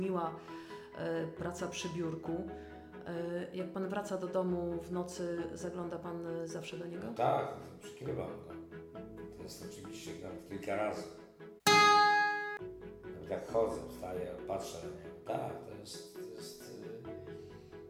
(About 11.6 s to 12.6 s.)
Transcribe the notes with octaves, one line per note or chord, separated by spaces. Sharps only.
G#4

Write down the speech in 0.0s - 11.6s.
miła praca przy biurku. E, Jak Pan wraca do domu w nocy, zagląda Pan e, zawsze do niego? Tak, przykrywam go. To jest oczywiście nawet kilka razy.